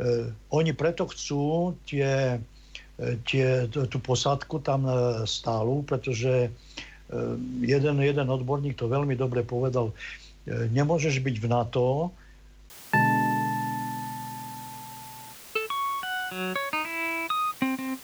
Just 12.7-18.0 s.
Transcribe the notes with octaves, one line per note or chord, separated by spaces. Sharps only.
B2 D3 G#3 A5
A4
C#6
F#5
F#3
C#5
D#4
E4
D#6
C4
C4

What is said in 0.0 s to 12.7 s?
oni preto chcú tie, e, tie, tú posádku tam e, stálu, pretože e, jeden, jeden odborník to veľmi dobre povedal, E, nemôžeš byť v NATO, e,